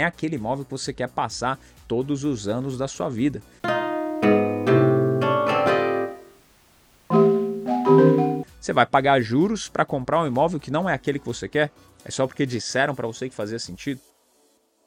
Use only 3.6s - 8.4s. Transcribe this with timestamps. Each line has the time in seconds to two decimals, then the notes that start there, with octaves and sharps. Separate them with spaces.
3.64 D#4 F4
4.22 G#2 B3
4.67 A2 C3 G4
5.21 C#4 D4
5.47 D3 C4 A4 B4
5.66 F4 G4 D5 D#5
7.10 E3 A3 A#3 G4 E5
7.66 B3 D#5 F#5 G#5
7.85 D#3 C4 G4 B5
7.98 E3 D4 A#4 C5
8.18 F#5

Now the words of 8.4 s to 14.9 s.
Você vai pagar juros para comprar um imóvel que não é aquele que você quer? É só porque disseram para você que fazia sentido?